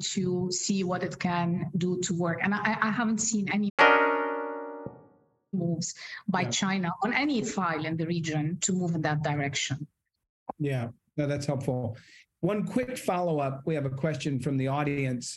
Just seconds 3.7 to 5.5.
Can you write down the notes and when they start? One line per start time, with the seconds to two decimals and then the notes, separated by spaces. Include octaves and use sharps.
3.79 C#4 D4 F#4 A#4 D#5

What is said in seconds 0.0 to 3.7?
to see what it can do to work. And I, I haven't seen any